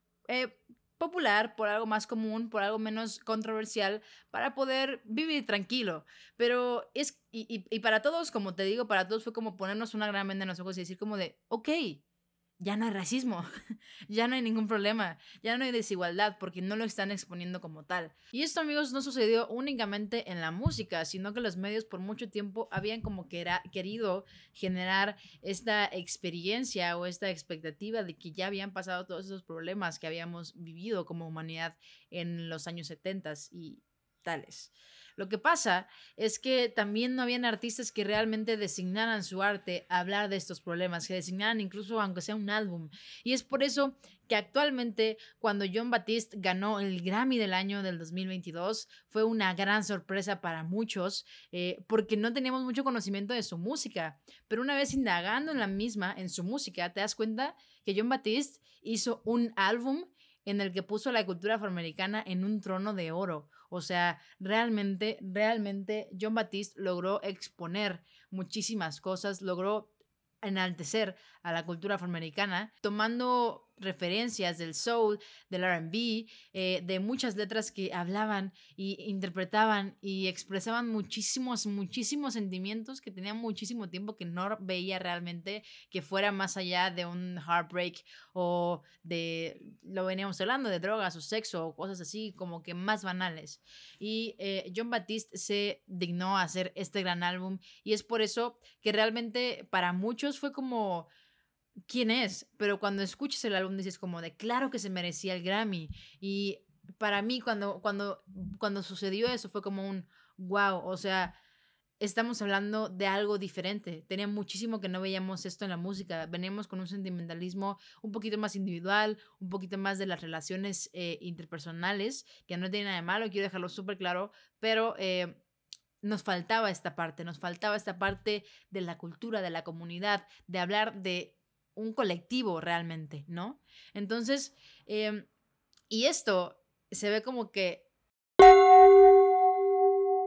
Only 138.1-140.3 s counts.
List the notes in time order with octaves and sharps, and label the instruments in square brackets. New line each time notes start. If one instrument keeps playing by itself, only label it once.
[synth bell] G4 F#5